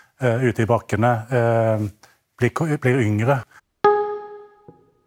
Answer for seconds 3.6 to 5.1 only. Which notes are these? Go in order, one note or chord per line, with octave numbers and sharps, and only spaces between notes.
G#4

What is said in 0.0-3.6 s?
uh, ute i bakkene uh, blir, yngre